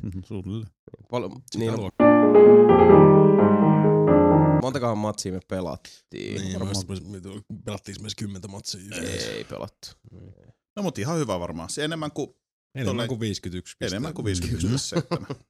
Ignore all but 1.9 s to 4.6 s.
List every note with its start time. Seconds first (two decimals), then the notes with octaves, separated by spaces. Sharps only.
2.00 A#2 D4 D5
2.23 G#3
2.34 G#3 G#4
2.46 A#2
2.69 F2 G4
2.79 G#4
2.89 D#3 G3 G4
3.15 G#3
3.39 G#2
3.62 D#3
3.84 G#3
4.07 F2 D4
4.30 D#3
4.42 D4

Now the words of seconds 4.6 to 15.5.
montakohan matsia me pelattiin. niin, varmaan- me pelattiin esimerkiksi kymmentä matsia yhteensä. Ei pelattu. No mutta ihan hyvä varmaan. Se enemmän kuin Enemmän kuin 51 pistettä. Enemmän kuin 51,7.